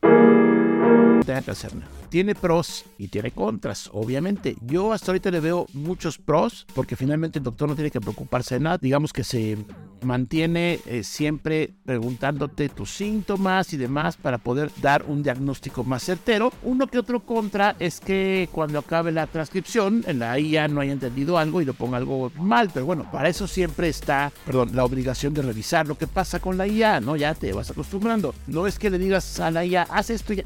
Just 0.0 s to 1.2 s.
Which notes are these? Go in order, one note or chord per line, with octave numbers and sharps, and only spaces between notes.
E3 G3 A#3 G#4
E3 G3 A#3